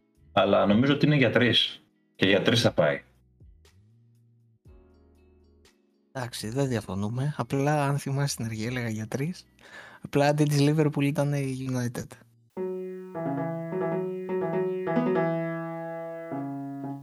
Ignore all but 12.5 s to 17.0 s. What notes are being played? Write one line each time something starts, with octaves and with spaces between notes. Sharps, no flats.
F#3
E3
C#3
E3
F#3
E3
F#3
F#3
E3
F#3
E3
B3
F#3
E3
C#3
C#3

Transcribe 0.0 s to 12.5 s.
Αλλά νομίζω ότι είναι για τρεις. Και για τρεις θα πάει. Εντάξει, δεν διαφωνούμε. Απλά αν θυμάσαι την αρχή έλεγα για τρεις. Απλά αντί της Liverpool ήταν η United.